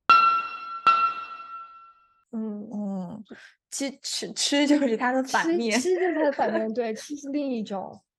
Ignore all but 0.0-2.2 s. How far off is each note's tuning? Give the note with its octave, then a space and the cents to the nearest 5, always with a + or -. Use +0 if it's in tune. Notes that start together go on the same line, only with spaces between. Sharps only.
E6 +45
E6 +40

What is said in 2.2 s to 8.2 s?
嗯，嗯，其实吃吃就是他的反面。吃就是他的反面，对，吃是另一种。